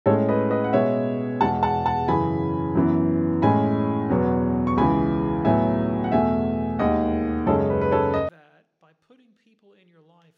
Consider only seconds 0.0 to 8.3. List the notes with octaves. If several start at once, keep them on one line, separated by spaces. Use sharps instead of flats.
A2 G#3 C#4 A4 C#5
B4 D#5
B4 D#5
F#5
B2 G#3 B3 C#5 E5
E2 B2 G#3 F#5 A5
F#5 A5
F#5 A5
F#2 C#3 E3 G#5 B5
F#2 E3 B3
A2 G#3 C#4 G#5 B5
E2 B2 F#3 B3
C#6
C#2 C#3 E3 G#5 B5
A2 F#3 B3 E5 G#5
F#5
E2 B2 A3 E5 G#5
D#2 D#3 G#3 D#5 F#5
F#2 C#3 G#3 C#4 A4
B4
B4
A4 C#5
D#5